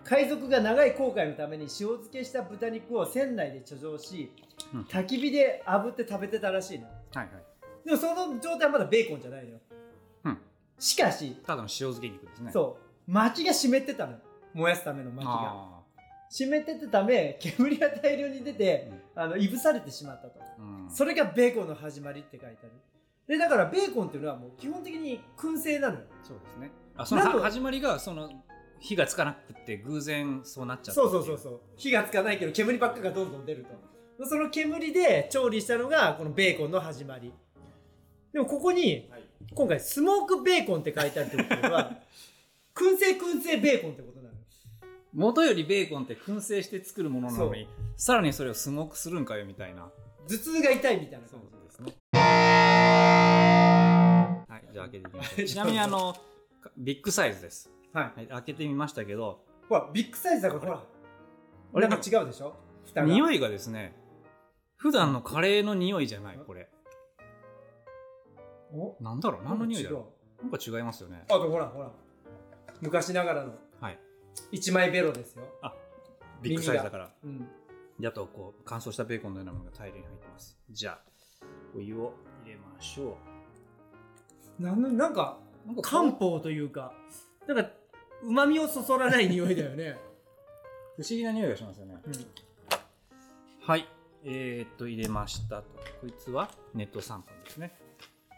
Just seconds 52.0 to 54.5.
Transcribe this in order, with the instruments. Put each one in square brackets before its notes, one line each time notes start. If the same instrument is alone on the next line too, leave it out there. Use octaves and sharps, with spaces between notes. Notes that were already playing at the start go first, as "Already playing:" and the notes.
[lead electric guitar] F3 A#4